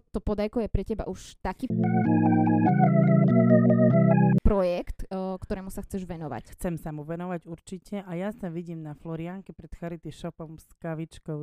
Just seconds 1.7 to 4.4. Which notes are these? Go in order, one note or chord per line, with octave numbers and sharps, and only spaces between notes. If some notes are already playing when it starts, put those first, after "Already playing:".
Already playing: A#2 F3 A3
F#5
A2 F3 A#3 D#4 G#5
G5
G#5
C#3 E3 G3 F#5
F5
E5
F5
E5
B2 F#3 A#3 E5
D#5
D#5
C3 E3 G3 E5
G#5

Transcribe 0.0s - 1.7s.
to podajko je pre teba už taký